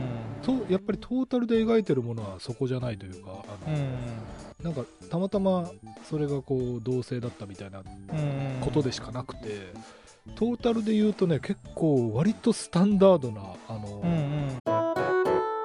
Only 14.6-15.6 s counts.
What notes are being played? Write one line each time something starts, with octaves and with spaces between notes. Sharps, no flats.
A2 E3 E4
F#2 C#3 E3 F#4
F#2 E3 A4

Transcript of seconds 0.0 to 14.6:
とやっぱりトータルで描いてるものはそこじゃないというかあの、うん。なんかたまたまそれがこう同性だったみたいなうん。ことでしかなくて、トータルで言うとね結構割とスタンダードなあの、うんうん。